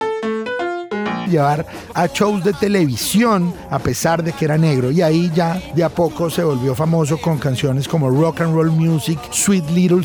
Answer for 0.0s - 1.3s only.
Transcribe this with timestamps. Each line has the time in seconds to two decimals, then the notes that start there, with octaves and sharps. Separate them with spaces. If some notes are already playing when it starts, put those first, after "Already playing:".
0.01 A4
0.23 A3
0.46 B4
0.59 F4
0.91 G#3
1.06 A#1